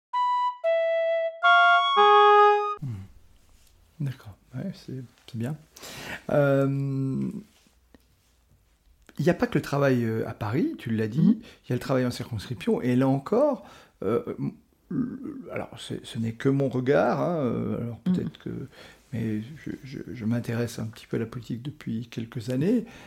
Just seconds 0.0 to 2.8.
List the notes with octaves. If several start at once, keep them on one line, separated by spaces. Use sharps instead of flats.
B5
E5
F5 C#6
G#4
D#6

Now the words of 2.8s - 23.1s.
Mhm. D'accord, c'est bien. Euh, il n'y a pas que le travail euh, à Paris, tu l'as dit, mhm. il y a le travail en circonscription, et là encore, alors ce n'est que mon regard, hein, alors peut-être que mais je, m'intéresse un petit peu à la politique depuis quelques années,